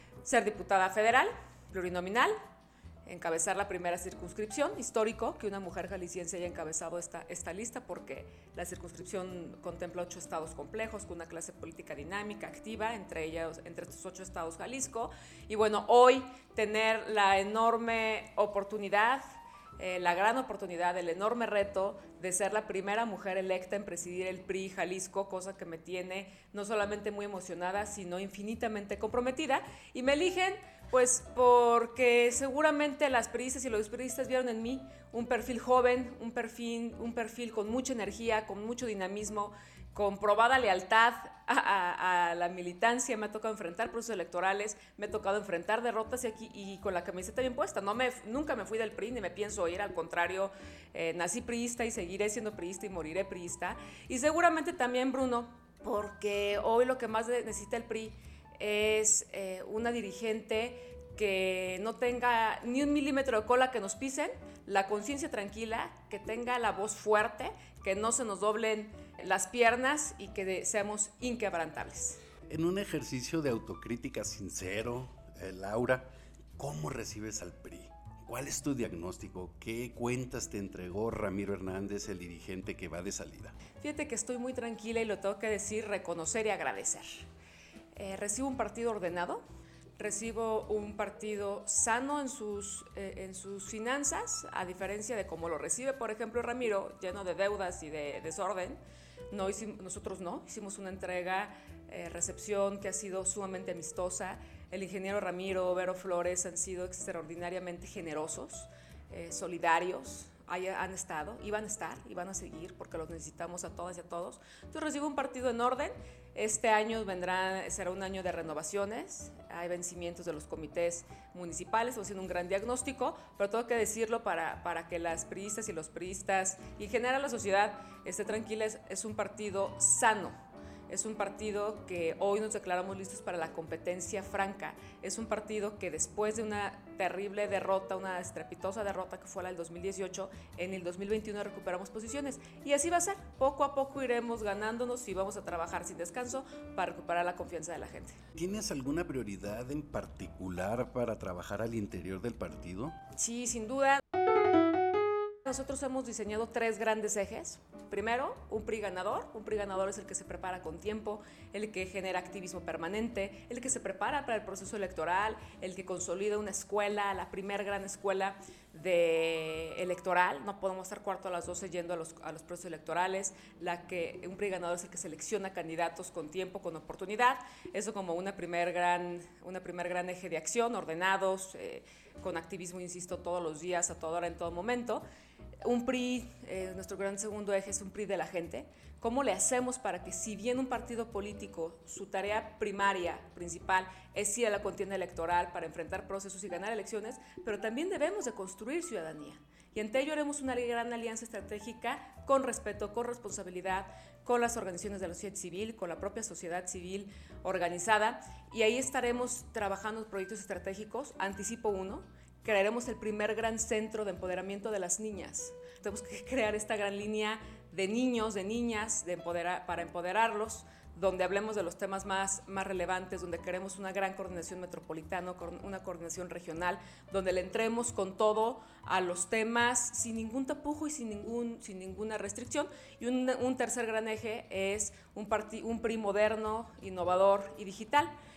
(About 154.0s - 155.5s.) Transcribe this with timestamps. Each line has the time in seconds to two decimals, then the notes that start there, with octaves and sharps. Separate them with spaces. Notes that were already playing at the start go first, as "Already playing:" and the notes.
154.14 F#4
154.27 A4
154.35 G#4
154.44 F#4
154.53 E4
154.73 F#4
154.94 G#4